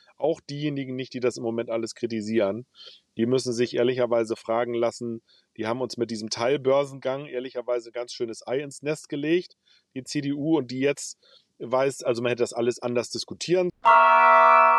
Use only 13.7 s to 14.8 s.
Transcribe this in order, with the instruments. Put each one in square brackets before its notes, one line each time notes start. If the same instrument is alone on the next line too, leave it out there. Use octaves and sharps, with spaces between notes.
[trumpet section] B3 E5 D6 [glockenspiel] A#5 C#6 F6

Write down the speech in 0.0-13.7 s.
Auch diejenigen nicht, die das im Moment alles kritisieren, die müssen sich ehrlicherweise fragen lassen, die haben uns mit diesem Teilbörsengang ehrlicherweise ganz schönes Ei ins Nest gelegt, die CDU, und die jetzt weiß, also man hätte das alles anders diskutieren